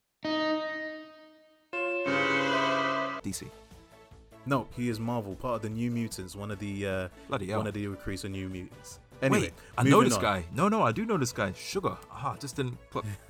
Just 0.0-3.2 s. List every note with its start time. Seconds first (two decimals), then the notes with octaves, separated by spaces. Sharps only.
0.25 D#4
1.73 F4 C#5 E7
2.06 G2 C#3 C#4 E4 B4 C5 C#7
2.51 E5 D6 D#6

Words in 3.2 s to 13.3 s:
DC. No, he is Marvel, part of the New Mutants, one of the uh, one of the recruits of New Mutants. Anyway, Wait, I know this on. guy. No, no, I do know this guy. Sugar. Ah, just didn't. Put,